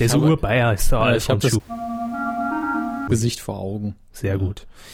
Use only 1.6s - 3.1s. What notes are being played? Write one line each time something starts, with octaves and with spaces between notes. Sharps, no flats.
A#3
A#3
A#3
C#4
A#3
C#4
D#4
C#4
A#3
C#4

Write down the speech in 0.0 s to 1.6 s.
der ist Urbayer, ist der äh, Ich habe Alphonse das.